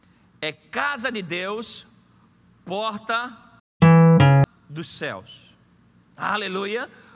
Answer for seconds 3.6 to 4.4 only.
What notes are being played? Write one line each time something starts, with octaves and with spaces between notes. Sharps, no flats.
E3
C#3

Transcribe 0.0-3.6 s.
é casa de Deus, porta